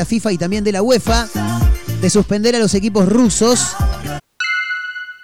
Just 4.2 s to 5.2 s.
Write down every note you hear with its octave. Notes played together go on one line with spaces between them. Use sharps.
E6 F#6 C7